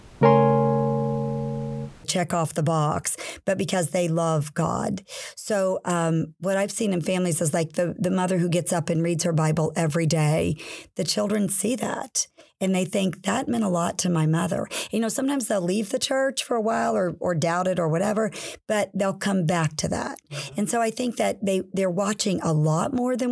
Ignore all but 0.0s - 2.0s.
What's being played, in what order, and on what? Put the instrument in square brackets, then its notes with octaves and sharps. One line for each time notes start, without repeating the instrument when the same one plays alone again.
[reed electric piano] C#3 A3 A#4 C#5 G#5 C6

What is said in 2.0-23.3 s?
to check off the box, but because they love God. So um, what I've seen in families is like the the mother who gets up and reads her Bible every day. The children see that and they think that meant a lot to my mother. You know, sometimes they'll leave the church for a while or or doubt it or whatever, but they'll come back to that. Mm-hmm. And so I think that they they're watching a lot more than